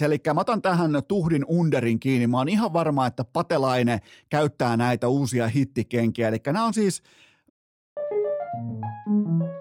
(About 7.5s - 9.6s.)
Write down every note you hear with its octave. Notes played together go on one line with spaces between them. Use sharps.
D5
G#4
D5
F5
A#2
A2
G#5
G#3
E3
C#5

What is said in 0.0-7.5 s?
Eli mä otan tähän tuhdin underin kiinni. Mä oon ihan varma, että Patelaine käyttää näitä uusia hittikenkiä. Eli nämä on siis